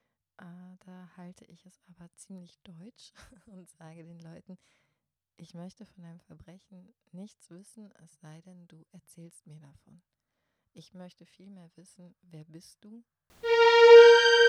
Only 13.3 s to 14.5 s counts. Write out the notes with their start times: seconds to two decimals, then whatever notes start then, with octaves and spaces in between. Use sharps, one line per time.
13.42 A#4
13.92 G6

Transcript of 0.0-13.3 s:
Äh, da halte ich es aber ziemlich deutsch und sage den Leuten, ich möchte von einem Verbrechen nichts wissen, es sei denn, du erzählst mir davon. Ich möchte vielmehr wissen, wer bist du?